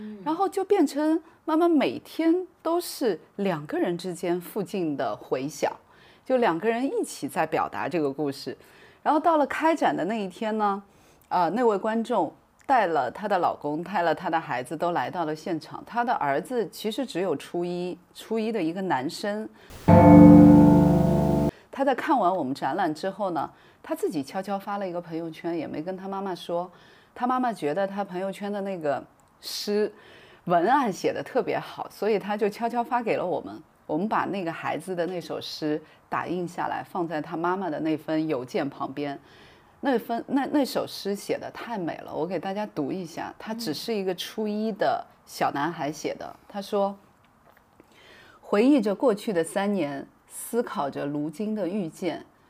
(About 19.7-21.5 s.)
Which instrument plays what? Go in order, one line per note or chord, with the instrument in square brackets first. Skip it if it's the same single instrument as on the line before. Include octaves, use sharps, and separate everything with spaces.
[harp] G1 D2 G2 F3 A3 C#7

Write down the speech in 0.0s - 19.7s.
然后就变成慢慢每天都是两个人之间附近的回响，就两个人一起在表达这个故事。然后到了开展的那一天呢，啊，那位观众带了她的老公，带了她的孩子都来到了现场。她的儿子其实只有初一，初一的一个男生。